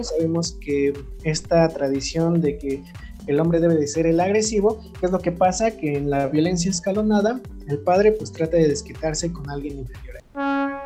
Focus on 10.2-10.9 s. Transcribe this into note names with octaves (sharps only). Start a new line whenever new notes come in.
C#4